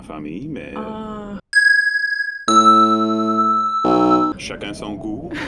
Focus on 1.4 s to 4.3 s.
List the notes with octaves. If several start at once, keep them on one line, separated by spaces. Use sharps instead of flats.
G#6
A2 E6
B1